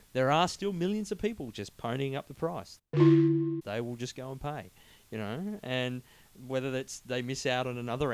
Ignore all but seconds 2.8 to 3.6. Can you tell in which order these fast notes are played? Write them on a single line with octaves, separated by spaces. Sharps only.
D3 F4 E4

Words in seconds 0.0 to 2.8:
there are still millions of people just ponying up the price.